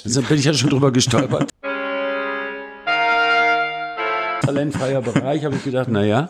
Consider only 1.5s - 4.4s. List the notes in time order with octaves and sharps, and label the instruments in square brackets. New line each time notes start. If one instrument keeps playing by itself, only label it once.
[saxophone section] C#3 G3 G#3 C#4
D#3 F5
A2 F3 A3 E4 A4 F5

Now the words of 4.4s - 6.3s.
Talentfreier Bereich, habe ich gedacht, na ja.